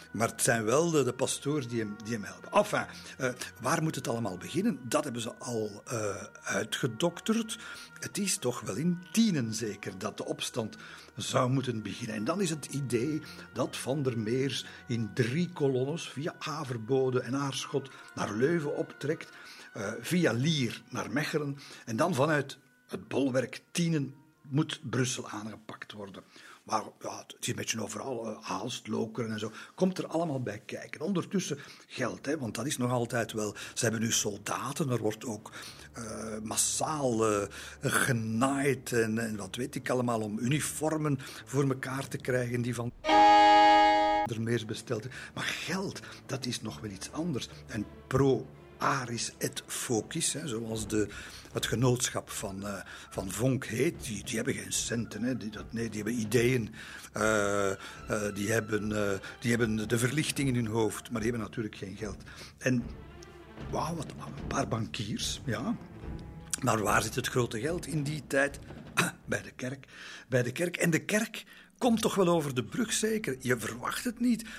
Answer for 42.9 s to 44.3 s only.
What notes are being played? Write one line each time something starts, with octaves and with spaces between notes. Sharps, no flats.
D#4 G#4